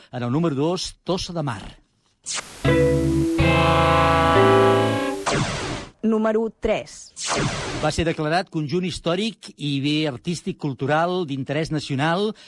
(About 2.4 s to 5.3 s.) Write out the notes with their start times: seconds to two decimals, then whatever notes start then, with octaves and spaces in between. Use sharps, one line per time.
2.65 D2 C#3 E4 B4
3.39 E2 C#3 E3 F3 C#4 C5
4.35 A2 D4 G4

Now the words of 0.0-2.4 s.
En el número 2, Tossa de Mar.